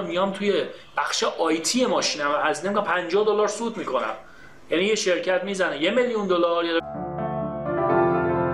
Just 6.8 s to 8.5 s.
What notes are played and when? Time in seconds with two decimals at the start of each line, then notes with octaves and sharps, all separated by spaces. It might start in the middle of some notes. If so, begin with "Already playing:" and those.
Already playing: D2
6.94 D3 F3
7.18 D2 A3
7.42 D3 F3
7.65 F1 D4 F4
7.77 E4 G4
7.89 F2 D3 F3 F4 A4
8.13 F1 F4 A4
8.29 A4 C5
8.37 F3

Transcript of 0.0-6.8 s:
رو میام توی بخش IT ماشینم هزینه می‌کنم 50 دلار سود می‌کنم. یعنی یه شرکت می‌زنه یه میلیون دلار یا